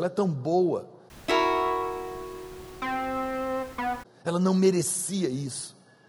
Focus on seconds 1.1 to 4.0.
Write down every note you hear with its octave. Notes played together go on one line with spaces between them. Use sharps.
E4 F#4 A#4
C4
B3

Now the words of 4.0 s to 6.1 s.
ela não merecia isso.